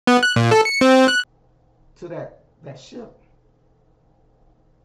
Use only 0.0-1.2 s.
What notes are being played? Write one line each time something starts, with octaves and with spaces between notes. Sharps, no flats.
B3
F#6
A#2
A4
C#7
C4
F#6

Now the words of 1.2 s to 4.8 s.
to that, that ship.